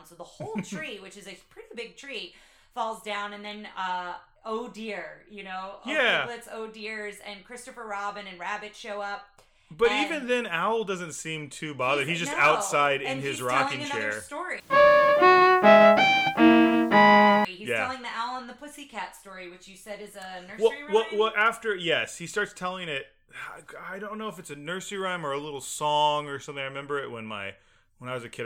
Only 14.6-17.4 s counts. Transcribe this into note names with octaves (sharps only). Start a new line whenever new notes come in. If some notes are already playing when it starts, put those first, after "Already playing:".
C#5 D5
F#4
G#3 E5
G5
A#3 E4
G#3 B5